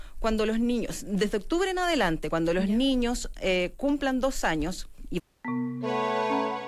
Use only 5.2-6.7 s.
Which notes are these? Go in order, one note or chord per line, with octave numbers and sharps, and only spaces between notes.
C3 B3
A3 B4 C#5 F#5
C#4 A#5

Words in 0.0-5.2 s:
cuando los niños, desde octubre en adelante, cuando los niños eh, cumplan dos años, y